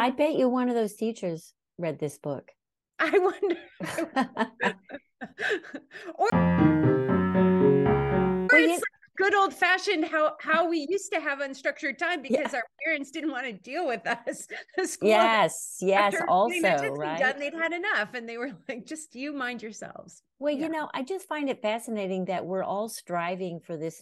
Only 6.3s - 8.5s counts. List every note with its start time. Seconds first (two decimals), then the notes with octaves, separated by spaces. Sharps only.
6.32 F2
6.58 D#3
6.83 C3
7.09 F#2
7.35 F#3
7.60 C#3
7.85 C#2
8.11 F#3